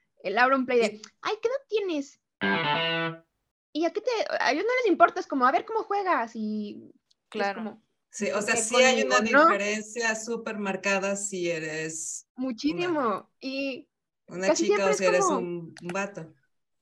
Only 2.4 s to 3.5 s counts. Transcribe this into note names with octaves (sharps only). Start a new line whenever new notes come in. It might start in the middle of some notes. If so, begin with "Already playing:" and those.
G2
E3
D3
E3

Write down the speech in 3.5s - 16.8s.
¿Y a qué te, a ellos no les importa, es como, a ver cómo juegas y... Claro. sí, o sea, sí hay una diferencia súper marcada si eres... Muchísimo. y... Una chica o si eres un, un vato.